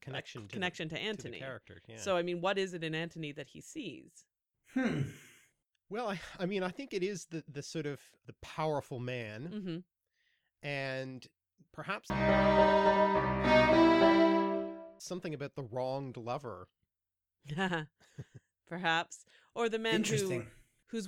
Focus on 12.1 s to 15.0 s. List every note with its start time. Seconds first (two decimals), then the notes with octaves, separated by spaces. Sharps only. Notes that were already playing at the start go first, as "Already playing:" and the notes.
Already playing: C2 D#4
12.28 G3
12.58 G3
12.86 G3
13.15 C2
13.43 B2 D#4
13.72 G3 E4
14.01 G3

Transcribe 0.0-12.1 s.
connection to the- connection to To the Antony. character, yeah. So I mean, what is it in Antony that he sees? Hmm. well, I, I mean, I think it is the the sort of the powerful man hmm and perhaps